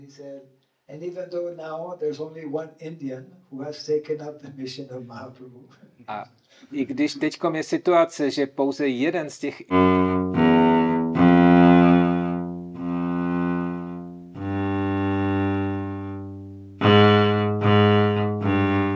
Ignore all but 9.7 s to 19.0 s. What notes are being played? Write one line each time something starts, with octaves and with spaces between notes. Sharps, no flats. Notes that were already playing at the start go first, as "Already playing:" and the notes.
Already playing: F#2
E2
F2
F2
G2
G#2
G#2
G2